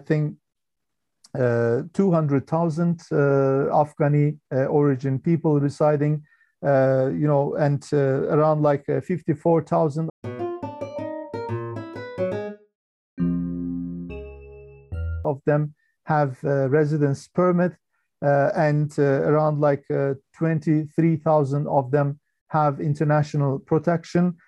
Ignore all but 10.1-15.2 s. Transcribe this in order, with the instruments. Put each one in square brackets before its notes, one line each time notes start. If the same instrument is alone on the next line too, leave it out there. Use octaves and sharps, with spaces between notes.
[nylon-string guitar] B2
F4
D4
D5
D#4
A#4
A#2
E4
B4
F#3
G#3
[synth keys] C#2 F3 C4
C#2 G#4 E7
E2 F6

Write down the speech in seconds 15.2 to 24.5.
of them have residence permit, and around like 23,000 of them have international protection.